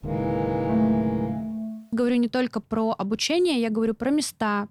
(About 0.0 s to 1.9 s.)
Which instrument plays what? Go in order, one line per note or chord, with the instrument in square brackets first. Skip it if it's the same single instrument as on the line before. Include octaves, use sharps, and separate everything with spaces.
[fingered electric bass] D1 C#2 D#3 [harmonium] E3 G#3 A#3
[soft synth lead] A3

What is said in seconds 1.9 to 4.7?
говорю не только про обучение, я говорю про места,